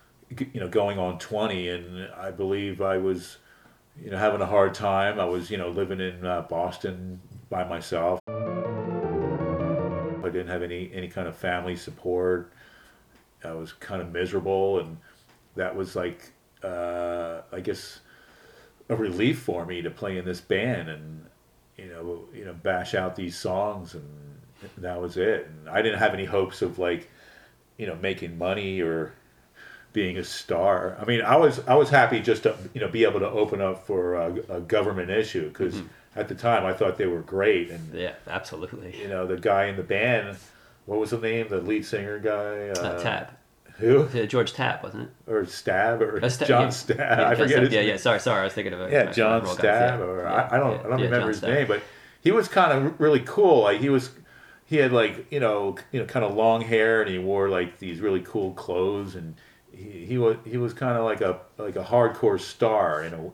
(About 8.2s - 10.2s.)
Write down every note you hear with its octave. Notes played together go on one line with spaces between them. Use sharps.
A2 D5
F3 C#5
A2 A#4
A4
F3
A4
E2 G4
C#3 E3 A#4
E2 C#5
C#3 E3 D5
F2 A#4
C#5
E3
A#4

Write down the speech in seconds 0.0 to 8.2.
you know going on 20, and I believe I was you know having a hard time. I was you know living in uh, Boston by myself.